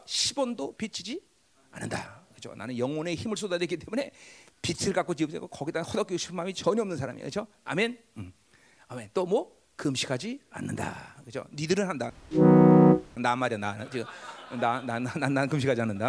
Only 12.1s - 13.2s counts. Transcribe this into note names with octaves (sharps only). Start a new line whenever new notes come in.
D#3 F#3 B3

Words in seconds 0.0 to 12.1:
10원도 비치지 않는다. 그죠? 나는 영혼의 힘을 쏟아내기 때문에 빛을 갖고 지으고 거기다 허덕이고 싶은 마음이 전혀 없는 사람이에요. 그죠? 아멘. 음. 아멘. 또 뭐? 금식하지 않는다. 그죠? 니들은 한다.